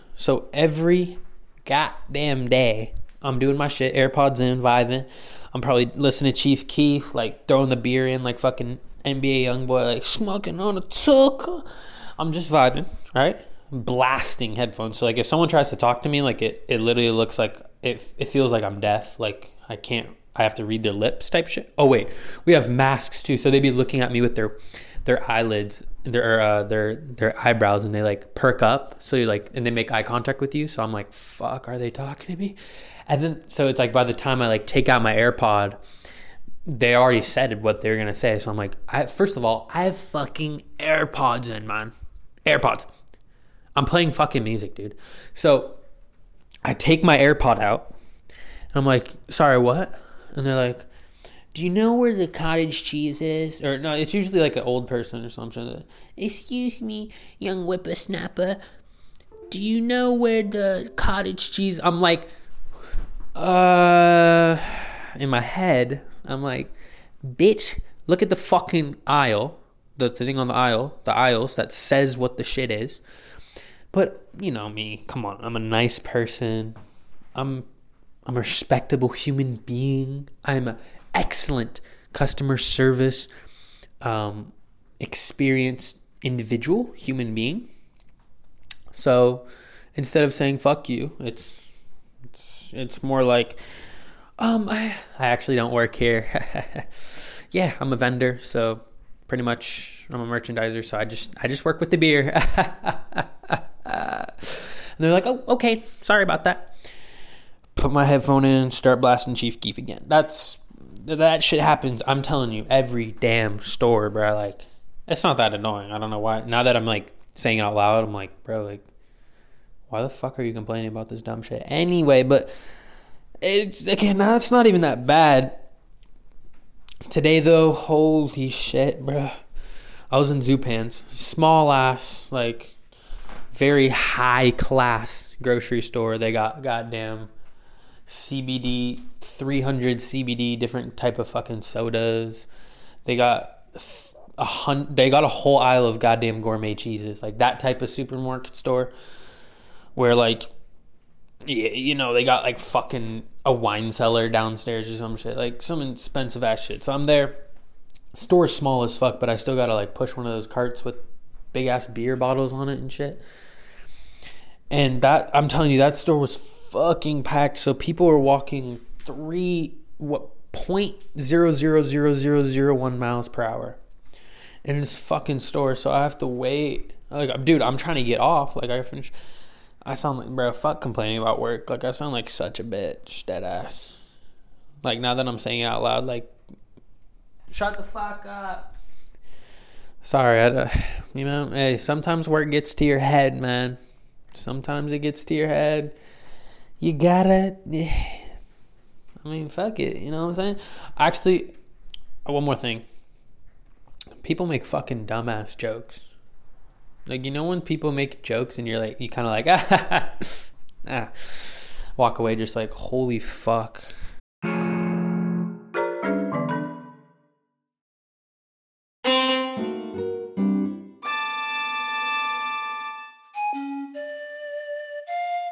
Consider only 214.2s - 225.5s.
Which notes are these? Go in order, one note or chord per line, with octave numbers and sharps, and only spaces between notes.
F3 A3 F4 G#4 C#5
F4 G#4 A#4 C5 D5 A#5
G3 C#4 D4 G#4 B4 E5
D3 E3 B3 D5
D4 A4 B5
C4
A3 A#3 D#4 F#4 A4
F#4 A4 A#4
G3 C4 D4 G4
E4
A5 D6
G#5
C#4
D5
F5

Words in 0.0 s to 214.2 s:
So every goddamn day, I'm doing my shit, AirPods in, vibing. I'm probably listening to Chief Keef, like throwing the beer in, like fucking NBA YoungBoy, like smoking on a tuck. I'm just vibing, right? Blasting headphones. So like, if someone tries to talk to me, like it, it literally looks like it. It feels like I'm deaf. Like I can't. I have to read their lips type shit. Oh wait, we have masks too, so they'd be looking at me with their their eyelids, their uh, their their eyebrows, and they like perk up. So you like, and they make eye contact with you. So I'm like, fuck, are they talking to me? And then so it's like by the time I like take out my AirPod, they already said what they're gonna say. So I'm like, I first of all, I have fucking AirPods in, man. AirPods. I'm playing fucking music, dude. So I take my AirPod out, and I'm like, sorry, what? And they're like, do you know where the cottage cheese is? Or no, it's usually like an old person or something. Excuse me, young whippersnapper. Do you know where the cottage cheese? I'm like, uh, in my head, I'm like, bitch, look at the fucking aisle, the, thing on the aisle, the aisles that says what the shit is. But you know me, come on, I'm a nice person. I'm I'm a respectable human being. I'm an excellent customer service um, experienced individual, human being. So instead of saying "fuck you," it's it's it's more like, um, I, I actually don't work here. yeah, I'm a vendor, so pretty much I'm a merchandiser. So I just I just work with the beer. and they're like, "Oh, okay, sorry about that." Put my headphone in, start blasting Chief Keef again. That's that shit happens. I'm telling you, every damn store, bro. Like, it's not that annoying. I don't know why. Now that I'm like saying it out loud, I'm like, bro, like, why the fuck are you complaining about this dumb shit anyway? But it's again, that's not even that bad. Today though, holy shit, bro. I was in Zupans, small ass, like very high class grocery store. They got goddamn CBD, 300 CBD, different type of fucking sodas. They got a hun- They got a whole aisle of goddamn gourmet cheeses, like that type of supermarket store, where like, you know, they got like fucking a wine cellar downstairs or some shit, like some expensive ass shit. So I'm there. Store's small as fuck, but I still gotta like push one of those carts with big ass beer bottles on it and shit. And that I'm telling you, that store was fucking packed. So people were walking three what point zero zero zero zero zero one miles per hour in this fucking store. So I have to wait. Like, dude, I'm trying to get off. Like, I finish. I sound like bro. Fuck complaining about work. Like, I sound like such a bitch. Dead ass. Like now that I'm saying it out loud, like, shut the fuck up. Sorry, I, you know, hey, sometimes work gets to your head, man. Sometimes it gets to your head. You gotta. I mean, fuck it. You know what I'm saying? Actually, one more thing. People make fucking dumbass jokes. Like, you know, when people make jokes and you're like, you kind of like, ah, ah, walk away just like, holy fuck,